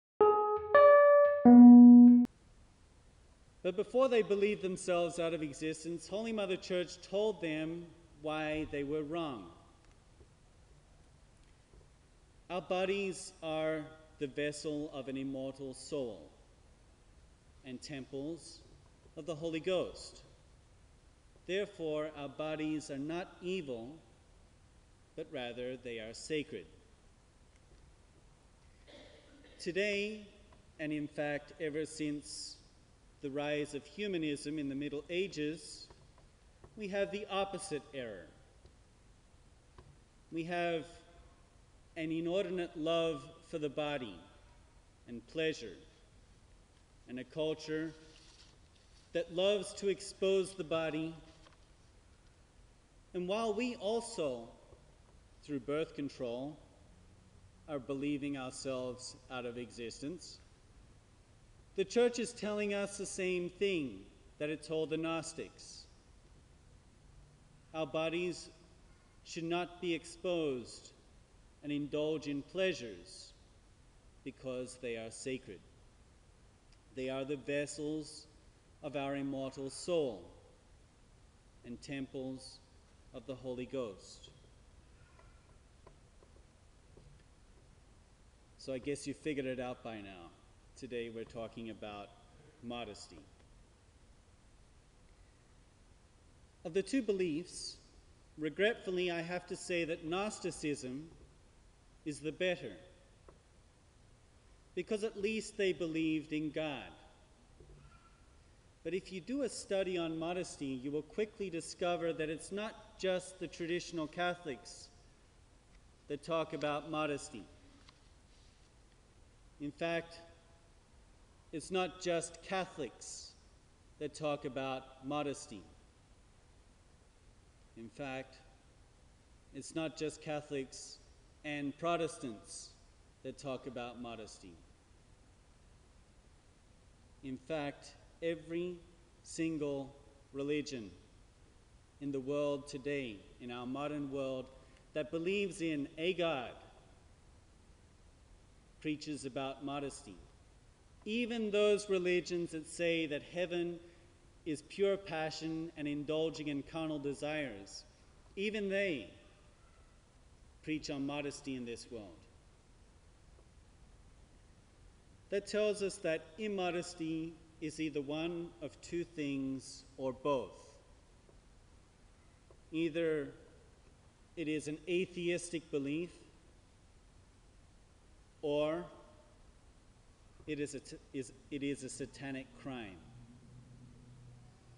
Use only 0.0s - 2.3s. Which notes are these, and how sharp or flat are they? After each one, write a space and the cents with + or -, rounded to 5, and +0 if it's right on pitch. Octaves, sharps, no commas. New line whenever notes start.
G#4 +20
D5 -25
B3 -35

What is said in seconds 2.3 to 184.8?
But before they believed themselves out of existence, Holy Mother Church told them why they were wrong. Our bodies are the vessel of an immortal soul and temples of the Holy Ghost. Therefore, our bodies are not evil, but rather they are sacred. Today, and in fact, ever since the rise of humanism in the Middle Ages, we have the opposite error. We have an inordinate love for the body and pleasure, and a culture that loves to expose the body. And while we also, through birth control, are believing ourselves out of existence. The church is telling us the same thing that it told the Gnostics. Our bodies should not be exposed and indulge in pleasures because they are sacred. They are the vessels of our immortal soul and temples of the Holy Ghost. So I guess you figured it out by now. Today we're talking about modesty. Of the two beliefs, regretfully, I have to say that Gnosticism is the better, because at least they believed in God. But if you do a study on modesty, you will quickly discover that it's not just the traditional Catholics that talk about modesty. In fact, it's not just Catholics that talk about modesty. In fact, it's not just Catholics and Protestants that talk about modesty. In fact, every single religion in the world today, in our modern world, that believes in a God preaches about modesty. Even those religions that say that heaven is pure passion and indulging in carnal desires, even they preach on modesty in this world. That tells us that immodesty is either one of two things or both. Either it is an atheistic belief or it is a, is, it is a satanic crime.